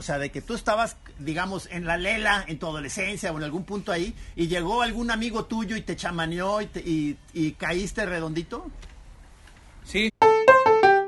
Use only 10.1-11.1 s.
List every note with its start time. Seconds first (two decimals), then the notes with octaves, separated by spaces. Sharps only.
10.22 A4
10.48 C5
10.66 A4
10.83 G4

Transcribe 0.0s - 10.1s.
o sea, de que tú estabas, digamos, en la lela en tu adolescencia o en algún punto ahí, y llegó algún amigo tuyo y te chamaneó y, y, caíste redondito. Sí,